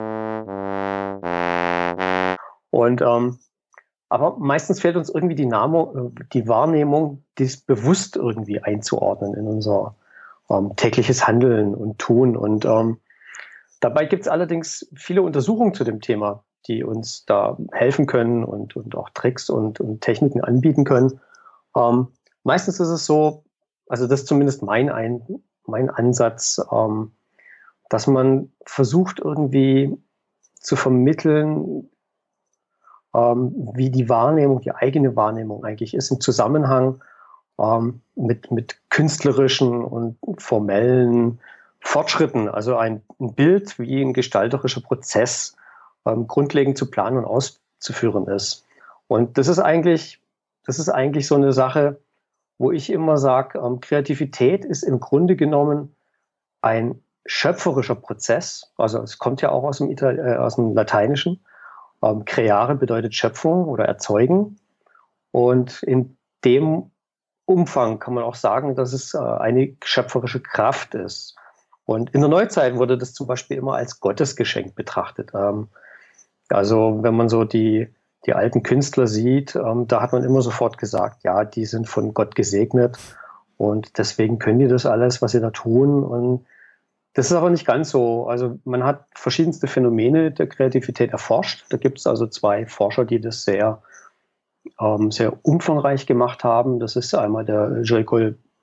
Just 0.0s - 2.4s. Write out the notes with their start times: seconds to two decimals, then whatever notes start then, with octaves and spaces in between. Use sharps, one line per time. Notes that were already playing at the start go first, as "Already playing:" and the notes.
Already playing: A2
0.47 G2
1.23 F2
1.98 F#2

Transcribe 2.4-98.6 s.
Und ähm, aber meistens fehlt uns irgendwie die, Name, die Wahrnehmung, dies bewusst irgendwie einzuordnen in unser ähm, tägliches Handeln und Tun. Und ähm, dabei gibt es allerdings viele Untersuchungen zu dem Thema, die uns da helfen können und, und auch Tricks und, und Techniken anbieten können. Ähm, meistens ist es so, also das ist zumindest mein, Ein mein Ansatz, ähm, dass man versucht irgendwie zu vermitteln, ähm, wie die Wahrnehmung, die eigene Wahrnehmung eigentlich ist im Zusammenhang ähm, mit, mit künstlerischen und formellen Fortschritten. Also ein, ein, Bild wie ein gestalterischer Prozess ähm, grundlegend zu planen und auszuführen ist. Und das ist eigentlich, das ist eigentlich so eine Sache, wo ich immer sage, ähm, Kreativität ist im Grunde genommen ein schöpferischer Prozess. Also es kommt ja auch aus dem, Ital äh, aus dem Lateinischen. Ähm, creare bedeutet Schöpfung oder erzeugen. Und in dem Umfang kann man auch sagen, dass es äh, eine schöpferische Kraft ist. Und in der Neuzeit wurde das zum Beispiel immer als Gottesgeschenk betrachtet. Ähm, also wenn man so die, die alten Künstler sieht, ähm, da hat man immer sofort gesagt, ja, die sind von Gott gesegnet und deswegen können die das alles, was sie da tun. Und das ist aber nicht ganz so. Also man hat verschiedenste Phänomene der Kreativität erforscht. Da gibt es also zwei Forscher, die das sehr, ähm, sehr umfangreich gemacht haben. Das ist einmal der Jericole